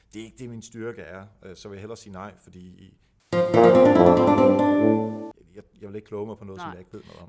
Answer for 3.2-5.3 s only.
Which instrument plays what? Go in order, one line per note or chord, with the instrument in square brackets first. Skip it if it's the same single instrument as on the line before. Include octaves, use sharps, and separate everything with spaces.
[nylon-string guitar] F3
[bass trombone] A#2 [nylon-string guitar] E3
[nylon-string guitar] F3
C4
D4
[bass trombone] F2 [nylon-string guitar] E4
[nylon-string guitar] D4
C4
D4
[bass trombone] G2 [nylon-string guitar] C4
[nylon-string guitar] D4
[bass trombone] A2